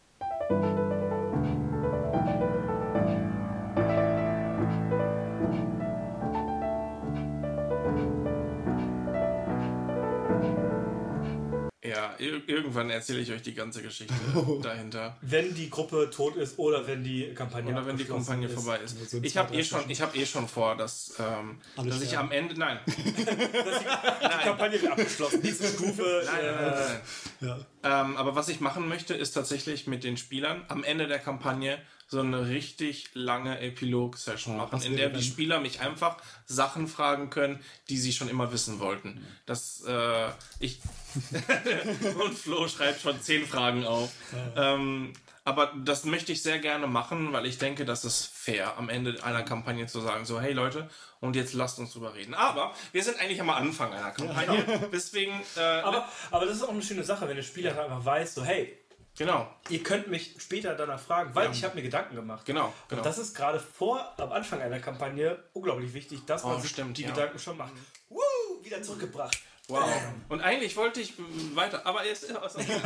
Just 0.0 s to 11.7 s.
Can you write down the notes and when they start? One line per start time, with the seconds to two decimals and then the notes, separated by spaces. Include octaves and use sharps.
0.21 G5
0.31 E5
0.41 D5
0.50 G1 G2 E3 B4
0.63 A4
0.77 B4
0.91 D5
1.01 B4
1.11 A4
1.22 B4
1.32 E1 D2 D3
1.73 A4
1.83 B4
1.93 D5
2.03 E5
2.13 B1 A2 E3 G5
2.27 D5
2.41 B4
2.54 B4
2.68 A4
2.81 A4
2.95 A1 G2 E3 D5
3.77 A1 A2 E3 D5
3.89 E5
3.97 D5
4.03 E5
4.17 E5
4.58 A1 A2 E3
4.91 B4
4.99 D5
5.40 B1 A2 E3
5.80 E5
6.21 D2 D3 G5
6.35 A5
6.48 G5
6.62 E5
7.02 D2
7.07 D3
7.43 D5
7.58 D5
7.70 B4
7.84 E1 D2 D3 B4
8.26 D5
8.67 B1 B2
9.07 D5
9.14 E5
9.22 D5
9.47 B1 B2
9.89 D5
9.96 B4
10.03 A4
10.11 B4
10.24 A4
10.29 B1 A2 E3 B4
10.43 B4
10.57 D5
10.64 B4
10.70 A4
11.10 D2 D3
11.52 B4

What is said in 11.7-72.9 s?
Ja, ir irgendwann erzähle ich euch die ganze Geschichte dahinter. Wenn die Gruppe tot ist oder wenn die Kampagne Oder wenn die Kampagne ist. vorbei ist. Also Ich habe eh schon, ich habe eh schon vor, dass, ähm, dass ich sterben. am Ende, nein, Die Kampagne wird abgeschlossen. Nächste Stufe. nein, nein, nein, nein. Ja. Ähm, aber was ich machen möchte, ist tatsächlich mit den Spielern am Ende der Kampagne so eine richtig lange Epilog-Session machen, was in der die? Spieler mich einfach Sachen fragen können, die sie schon immer wissen wollten. Das, äh, ich. Und Flo schreibt schon zehn Fragen auf. Ähm, aber das möchte ich sehr gerne machen, weil ich denke, das ist fair, am Ende einer Kampagne zu sagen, so, hey Leute, und jetzt lasst uns drüber reden. Aber wir sind eigentlich am Anfang einer Kampagne. Deswegen, äh, Aber, aber das ist auch eine schöne Sache, wenn der Spieler einfach weiß, so hey, genau, ihr könnt mich später danach fragen, weil ich habe mir Gedanken gemacht. genau, genau. Und das ist gerade vor, am Anfang einer Kampagne unglaublich wichtig, dass man Oh, sich stimmt, die ja. Gedanken schon macht. Woo, wieder zurückgebracht. Wow. Und eigentlich wollte ich äh, weiter, aber jetzt.